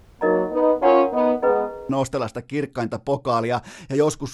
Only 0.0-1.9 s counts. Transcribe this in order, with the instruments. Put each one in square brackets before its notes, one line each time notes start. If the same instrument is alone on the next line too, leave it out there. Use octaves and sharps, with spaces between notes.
[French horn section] F#3 A#3 [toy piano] D#4 A#4 D#5 A#5
[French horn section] B3 D#4
[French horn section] C#4 F4 [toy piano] A#4 C#5 F#5 A#5
[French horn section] B3 D#4
[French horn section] G#3 B3 [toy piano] C#4 G#4 B4 D#5 A#5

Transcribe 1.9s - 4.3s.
nostella sitä kirkkainta pokaalia, ja joskus